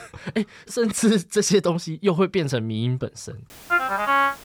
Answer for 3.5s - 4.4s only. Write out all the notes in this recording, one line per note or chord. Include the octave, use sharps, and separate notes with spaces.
F4
C4
G3
G#3
C#4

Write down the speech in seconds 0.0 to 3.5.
哎，甚至这些东西又会变成迷音本身。